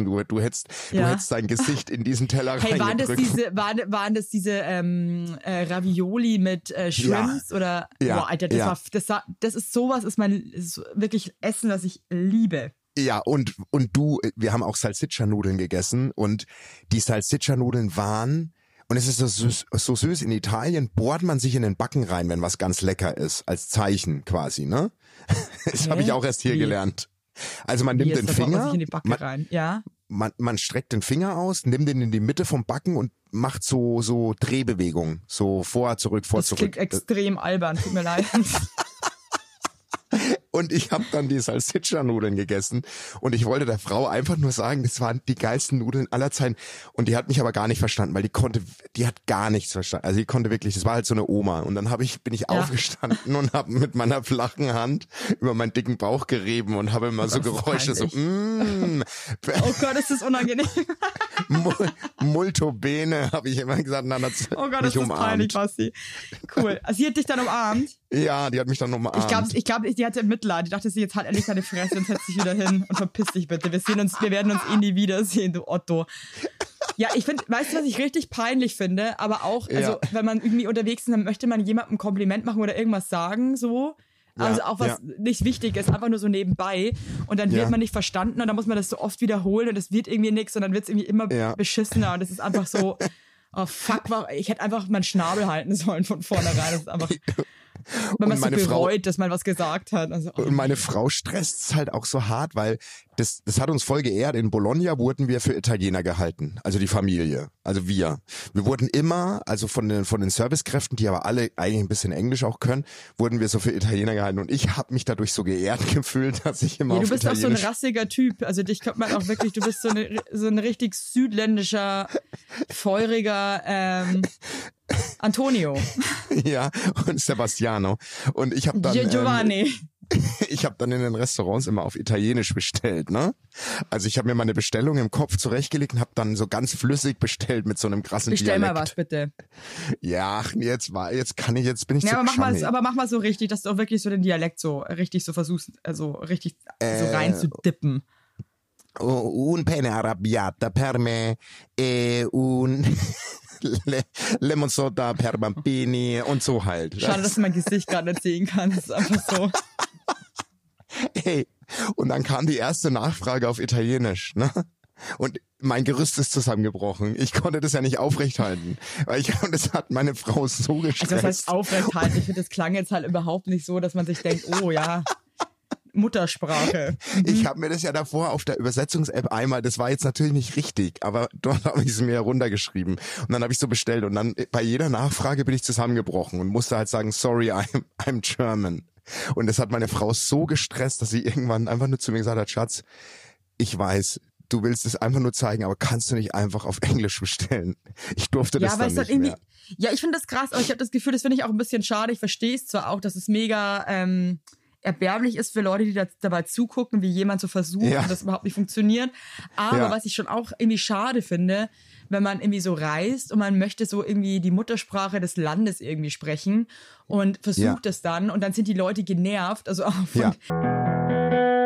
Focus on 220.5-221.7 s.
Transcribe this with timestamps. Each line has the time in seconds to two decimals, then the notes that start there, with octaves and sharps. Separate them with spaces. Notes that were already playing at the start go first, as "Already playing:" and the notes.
Already playing: E2
220.63 B2
220.86 E2
221.09 B3
221.31 B3